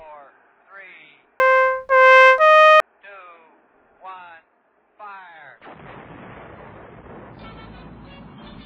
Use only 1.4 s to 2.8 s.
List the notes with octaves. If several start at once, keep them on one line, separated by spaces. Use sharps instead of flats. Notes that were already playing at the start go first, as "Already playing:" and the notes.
Already playing: C5
C5
D#5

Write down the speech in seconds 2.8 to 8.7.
two, one, fire.